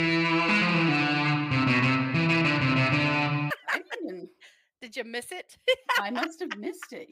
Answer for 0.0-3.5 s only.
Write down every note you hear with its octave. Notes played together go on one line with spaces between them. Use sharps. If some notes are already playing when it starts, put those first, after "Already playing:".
Already playing: E3
G#3
F3
E3
D3
C3
B2
C3
E3
E3
D3
C3
C3
D3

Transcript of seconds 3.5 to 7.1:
I didn't did you miss it? I must have missed it.